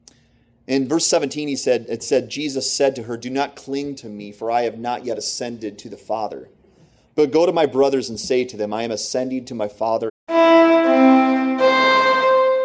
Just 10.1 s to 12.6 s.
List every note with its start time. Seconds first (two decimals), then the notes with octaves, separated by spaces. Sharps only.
10.31 E4
10.87 C4
11.60 C5